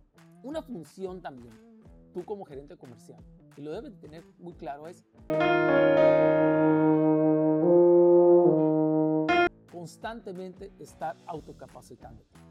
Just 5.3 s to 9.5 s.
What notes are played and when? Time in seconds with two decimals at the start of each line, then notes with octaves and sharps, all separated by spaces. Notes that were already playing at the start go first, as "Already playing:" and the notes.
Already playing: D#3 D#4
5.40 F4
5.68 C#4
5.97 D#4
7.63 F3
8.46 D#3
9.29 F4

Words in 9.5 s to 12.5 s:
constantemente estar autocapacitando.